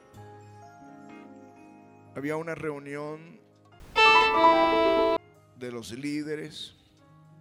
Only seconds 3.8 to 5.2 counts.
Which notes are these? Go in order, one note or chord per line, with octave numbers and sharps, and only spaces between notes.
A4
D6
B5
E4 D6
B5
G5
E5
A4
G4
A4